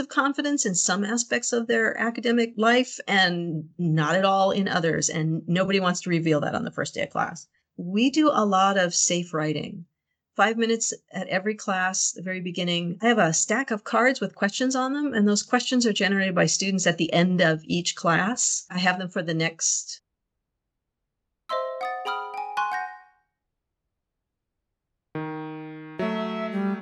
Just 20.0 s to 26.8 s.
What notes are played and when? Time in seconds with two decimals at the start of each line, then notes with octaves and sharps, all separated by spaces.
21.49 C5 D#5 E5 C6 E6
21.81 F#5 D#6 A6
22.05 G#4 G5 B5 D#6 F6
22.34 G5 G#5
22.57 G#5 C6 C#6 F#6
22.72 F#5 G6 A#6
25.15 D#3
25.99 F#3 A3 E5
26.52 G3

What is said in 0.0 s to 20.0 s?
of confidence in some aspects of their academic life and not at all in others. And nobody wants to reveal that on the first day of class. We do a lot of safe writing. Five minutes at every class, the very beginning. I have a stack of cards with questions on them, and those questions are generated by students at the end of each class. I have them for the next